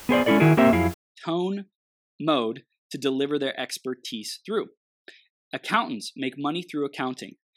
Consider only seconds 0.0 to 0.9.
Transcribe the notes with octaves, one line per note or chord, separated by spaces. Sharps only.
B3 G#4 C5 D5
G#3 C#4 D4 E4 A4 D5
D#3 E4 F#4 G#4 A#4
A#3 C4 G4 A#4 C5 E5
F2 F#3 E4 G#4 F5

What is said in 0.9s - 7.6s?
tone mode to deliver their expertise through. Accountants make money through accounting.